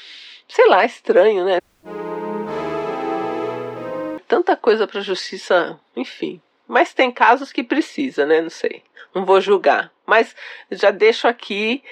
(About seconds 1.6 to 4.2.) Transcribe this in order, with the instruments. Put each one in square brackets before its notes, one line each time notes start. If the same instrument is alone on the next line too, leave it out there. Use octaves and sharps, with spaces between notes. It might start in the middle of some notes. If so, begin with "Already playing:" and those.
[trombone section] F3 D#4 A4 [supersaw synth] G#3
[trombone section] D#2 [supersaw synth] E4 G#4 A4
[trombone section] F#3 C4 G4
B2
[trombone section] A#1 E3 C5 [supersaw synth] D#4